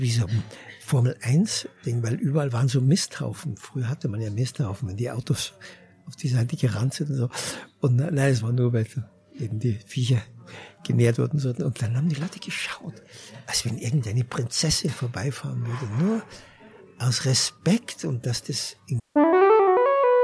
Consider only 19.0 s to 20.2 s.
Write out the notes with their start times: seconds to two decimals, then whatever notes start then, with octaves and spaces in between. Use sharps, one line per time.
19.16 D4
19.24 E4
19.33 F#4
19.41 G4
19.50 A4
19.59 G4
19.67 F#4
19.77 B4
19.86 C#5
20.04 B4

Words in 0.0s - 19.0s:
wie so ein Formel 1 Ding, weil überall waren so Misthaufen. Früher hatte man ja Misthaufen, wenn die Autos auf die Seite gerannt sind und so. Und nein, es war nur, weil eben die Viecher genährt wurden sollten. Und dann haben die Leute geschaut, als wenn irgendeine Prinzessin vorbeifahren würde. Nur aus Respekt und dass das in